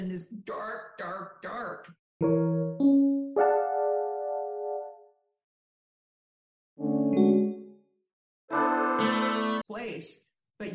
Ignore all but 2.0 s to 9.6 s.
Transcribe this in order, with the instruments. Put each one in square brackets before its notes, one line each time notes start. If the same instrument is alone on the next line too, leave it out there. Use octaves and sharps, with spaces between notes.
[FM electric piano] E3 A#4 C#5
C#4
G#4 D5 F5 F#5 A5
[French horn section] D3 A3 C#4
[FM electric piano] G#3 F#4
[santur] B3 D4 E4 [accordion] A4 C5
[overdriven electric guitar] A3